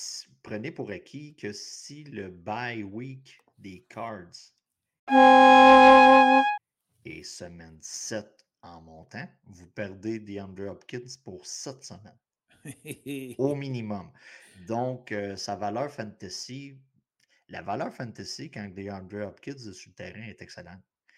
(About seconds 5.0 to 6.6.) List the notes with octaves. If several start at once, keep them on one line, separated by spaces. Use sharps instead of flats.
C4 G#5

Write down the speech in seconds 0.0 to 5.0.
prenez pour acquis que si le bye week des Cards